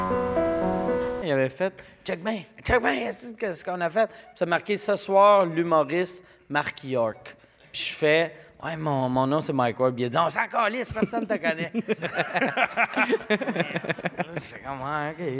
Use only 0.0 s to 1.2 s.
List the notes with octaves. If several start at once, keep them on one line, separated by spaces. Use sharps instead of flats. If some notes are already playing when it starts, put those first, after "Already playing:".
Already playing: F#2
B3
E4
F#3
B3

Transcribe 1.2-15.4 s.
Il avait fait Check bien, check bien, c'est ce qu'on a fait. Puis ça marqué ce soir, l'humoriste Marc York. Puis je fais Ouais, mon, mon nom, c'est Mike Ward. Puis il a dit On s'en calisse, personne ne te connaît. J'étais comme Ouais, OK.